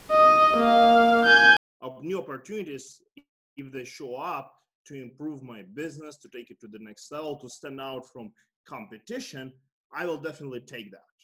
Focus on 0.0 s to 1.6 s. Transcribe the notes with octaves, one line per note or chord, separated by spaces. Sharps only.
D#5
A#3 F5
G#5 G6